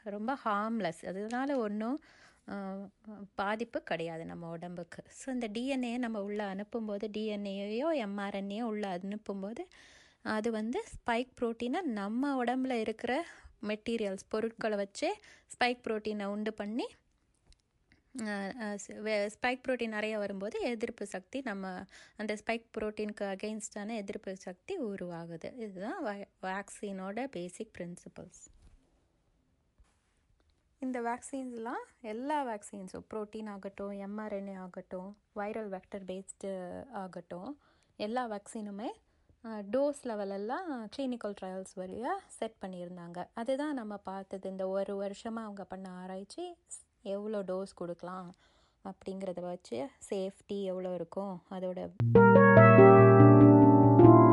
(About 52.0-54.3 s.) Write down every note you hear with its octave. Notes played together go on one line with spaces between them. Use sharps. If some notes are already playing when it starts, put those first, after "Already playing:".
Already playing: A#2
G3 A#4
G3 C#5
A#2 E5
C#4 G4
A#2
A#2 D4
A#2 D4
C#4
A#2
F4
A#2 E4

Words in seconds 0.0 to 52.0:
ரொம்ப ஹார்ம்லெஸ் அதனால ஒன்றும் பாதிப்பு கிடையாது நம்ம உடம்புக்கு. ஸோ இந்த டிஎன்ஏ நம்ம உள்ளே அனுப்பும்போது டிஎன்ஏயோ எம்ஆர்என்ஏயோ உள்ளே அனுப்பும்போது அது வந்து ஸ்பைக் ப்ரோட்டீனை நம்ம உடம்புல இருக்கிற மெட்டீரியல்ஸ் பொருட்களை வச்சே ஸ்பைக் ப்ரோட்டீனை உண்டு பண்ணி ஸ்பைக் ப்ரோட்டீன் நிறைய வரும்போது எதிர்ப்பு சக்தி நம்ம அந்த ஸ்பைக் ப்ரோட்டீனுக்கு அகெயின்ஸ்டான எதிர்ப்பு சக்தி உருவாகுது. இதுதான் வேக்சினோட பேசிக் பிரின்சிபல்ஸ் இந்த வேக்சின்ஸ்லாம் எல்லா வேக்சின்ஸும் ப்ரோட்டீன் ஆகட்டும் எம்ஆர்என்ஏ ஆகட்டும் வைரல் வெக்டர் பேஸ்டு ஆகட்டும் எல்லா வேக்சினுமே டோஸ் லெவலெல்லாம் கிளினிக்கல் ட்ரையல்ஸ் வழியாக செட் பண்ணியிருந்தாங்க. அதுதான் நம்ம பார்த்தது. இந்த ஒரு வருஷமாக அவங்க பண்ண ஆராய்ச்சி எவ்வளோ டோஸ் கொடுக்கலாம் அப்படிங்கிறத வச்சு சேஃப்டி எவ்வளோ இருக்கும் அதோட